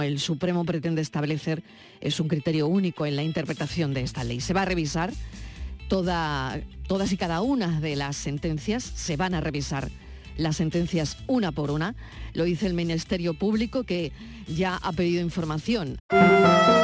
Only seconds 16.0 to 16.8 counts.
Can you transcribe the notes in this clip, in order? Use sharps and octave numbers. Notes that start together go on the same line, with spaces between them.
G3 F5
F3
G3
F3 E5
A#3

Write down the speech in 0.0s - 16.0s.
el Supremo pretende establecer, es un criterio único en la interpretación de esta ley. Se va a revisar todas y cada una de las sentencias, se van a revisar las sentencias una por una. Lo dice el Ministerio Público que ya ha pedido información